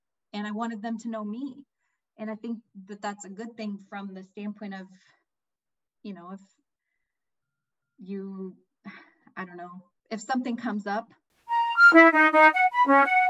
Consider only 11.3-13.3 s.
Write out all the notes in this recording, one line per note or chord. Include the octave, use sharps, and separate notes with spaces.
A#5
F6
E4
D#4
D#4
F#5
B5
C#4
F#5